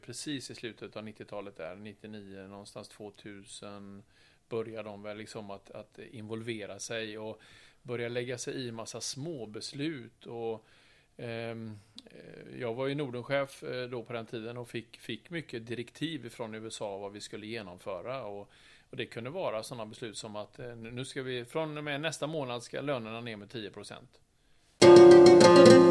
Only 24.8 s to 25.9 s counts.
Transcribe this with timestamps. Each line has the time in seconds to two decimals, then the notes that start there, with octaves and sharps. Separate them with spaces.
24.82 F#2 D3 F3 F#4
24.96 F#4
25.11 G4
25.26 F#4
25.40 G#2 D4
25.44 F3
25.56 C#4
25.65 B3
25.70 C4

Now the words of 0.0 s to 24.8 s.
precis i slutet av 90-talet där, 99, någonstans 2000 börjar de väl liksom att, att involvera sig och börja lägga sig i massa småbeslut och Ehm, eh, jag var ju Nordenchef eh, då på den tiden och fick, fick mycket direktiv från USA vad vi skulle genomföra. Och, och det kunde vara sådana beslut som att eh, nu ska vi, från och med nästa månad ska lönerna ner med 10 procent.